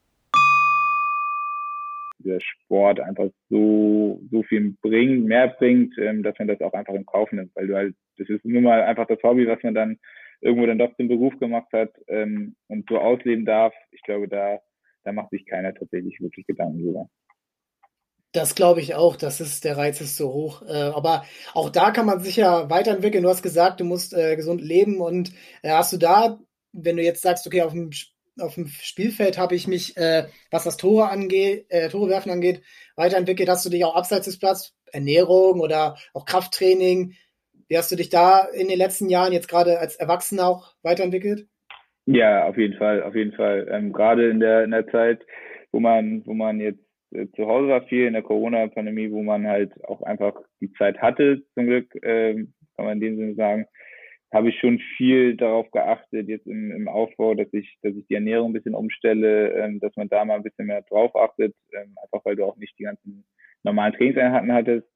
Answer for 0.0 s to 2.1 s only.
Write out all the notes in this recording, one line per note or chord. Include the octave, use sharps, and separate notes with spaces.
D6 D#7